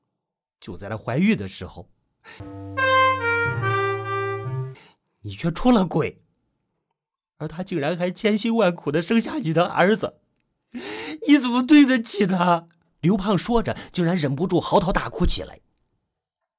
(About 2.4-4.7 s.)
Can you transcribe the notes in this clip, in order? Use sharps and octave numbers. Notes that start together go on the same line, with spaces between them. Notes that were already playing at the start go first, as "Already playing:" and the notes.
Already playing: G2
C5
A#4
C3
A#2
A2 G4
G4
C3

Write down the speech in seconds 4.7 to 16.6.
你却出了轨，而他竟然还千辛万苦的生下你的儿子，你怎么对得起他？刘胖说着，竟然忍不住嚎啕大哭起来。